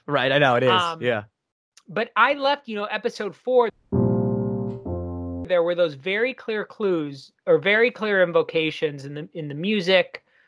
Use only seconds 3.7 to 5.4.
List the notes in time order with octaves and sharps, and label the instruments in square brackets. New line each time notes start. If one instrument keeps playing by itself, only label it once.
[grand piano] C2 A#2 F3
F2 F3 C4 F4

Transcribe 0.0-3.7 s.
Right, I know it is. Um, yeah. But I left, you know, episode four.